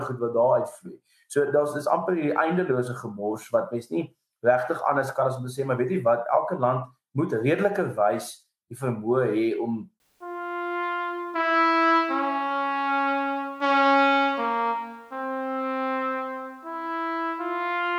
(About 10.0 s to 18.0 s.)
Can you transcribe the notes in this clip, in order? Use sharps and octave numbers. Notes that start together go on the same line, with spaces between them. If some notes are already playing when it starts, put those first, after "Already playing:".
F4
E4
C#4
C#4
A#3
C4
E4
F4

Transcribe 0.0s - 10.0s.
goed wat daar uitvloei. So daar's dis amper hierdie eindelose gemors wat mens nie regtig anders kan as om te sê maar weet jy wat, elke land moet redelike wys die vermoë hê om